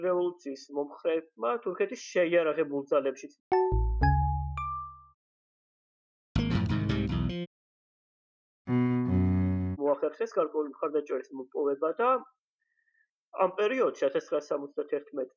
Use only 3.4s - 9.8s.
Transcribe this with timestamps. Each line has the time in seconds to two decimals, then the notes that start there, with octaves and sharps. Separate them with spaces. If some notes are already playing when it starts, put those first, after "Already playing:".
3.52 F#4 A5
3.72 A1
4.01 D2 C#3 G#5
4.57 D6
6.35 G#1 A#3
6.50 F#2 A2 F3
6.69 C2 G#2 D#3
6.89 C2 G#2 C3 G3
7.09 B1 E2
7.29 F3
8.68 B2
9.07 F#2